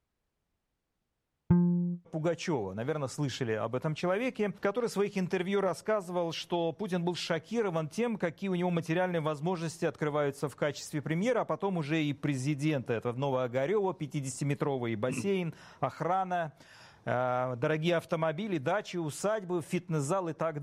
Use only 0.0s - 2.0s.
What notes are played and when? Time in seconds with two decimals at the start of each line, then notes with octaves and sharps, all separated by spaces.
1.51 F3